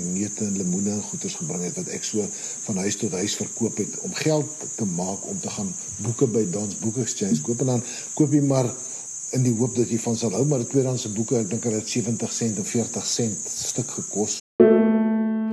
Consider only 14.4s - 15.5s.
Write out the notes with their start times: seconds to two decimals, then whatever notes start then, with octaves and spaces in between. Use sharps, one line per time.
14.60 A3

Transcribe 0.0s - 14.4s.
neute en lemoene en goederes gebring het wat ek so van huis tot huis verkoop het om geld te maak om te gaan boeke by Dans Book Exchange koop en dan koop jy maar in die hoop dat jy van sal hou maar die tweedehandse boeke ek dink hulle het 70 sent of 40 sent stuk gekos